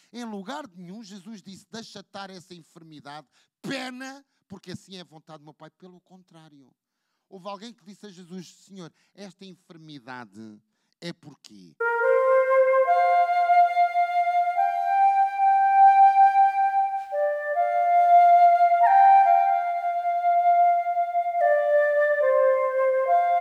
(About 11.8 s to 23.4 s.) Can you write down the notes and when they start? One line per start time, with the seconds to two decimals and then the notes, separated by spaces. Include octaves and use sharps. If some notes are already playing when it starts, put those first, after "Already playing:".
Already playing: A#4
12.02 C5
12.86 F5
14.57 G5
15.42 G5
17.12 D5
17.55 F5
18.82 A#5
18.87 G5
19.25 F5
21.37 F5
21.41 D5
22.22 C5
23.07 F5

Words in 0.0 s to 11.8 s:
Em lugar nenhum, Jesus disse: Deixa estar essa enfermidade, pena, porque assim é a vontade do meu Pai. Pelo contrário, houve alguém que disse a Jesus: Senhor, esta enfermidade é porquê.